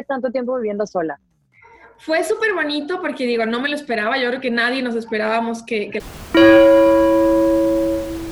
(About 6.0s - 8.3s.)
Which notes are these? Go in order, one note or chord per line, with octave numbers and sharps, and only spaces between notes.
E4 C#5